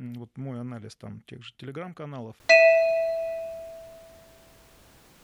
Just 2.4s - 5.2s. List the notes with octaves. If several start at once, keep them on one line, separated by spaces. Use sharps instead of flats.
E5 B6 D#7 E7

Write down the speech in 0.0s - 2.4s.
вот мой анализ там, тех же телеграм-каналов